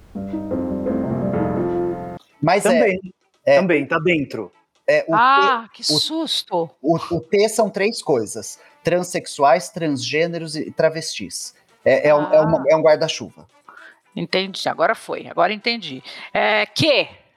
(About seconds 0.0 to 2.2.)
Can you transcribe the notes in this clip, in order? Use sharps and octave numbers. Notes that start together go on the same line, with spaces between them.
G2 G3
D#4
F2 C4
G3
A1 A2 C4
C3
A#1 A#2
G3
F2 F3
D#4
F2 F3 F4
F4
F4